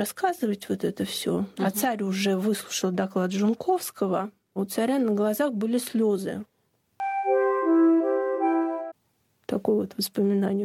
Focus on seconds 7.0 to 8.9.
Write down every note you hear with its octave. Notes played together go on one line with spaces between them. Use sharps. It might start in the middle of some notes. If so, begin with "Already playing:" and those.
Already playing: G5
G4 C5
E4
G4 C5
E4 G5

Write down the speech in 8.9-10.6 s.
Такое вот воспоминание